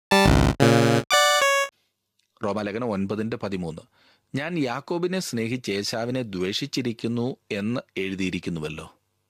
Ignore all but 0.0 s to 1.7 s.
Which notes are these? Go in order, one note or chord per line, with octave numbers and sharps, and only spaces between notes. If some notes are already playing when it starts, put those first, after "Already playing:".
G3 A5
G#1 C#2
A#2 C#3
D5 F#5 D6
C#5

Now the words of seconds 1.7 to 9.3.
റോമാലേഖനം ഒൻപതിന്റെ പതിമൂന്ന്. ഞാൻ യാക്കോബിനെ സ്നേഹിച്ച് യേശാവിനെ ദ്വേഷിച്ചിരിക്കുന്നു എന്ന് എഴുതിയിരിക്കുന്നുവല്ലോ.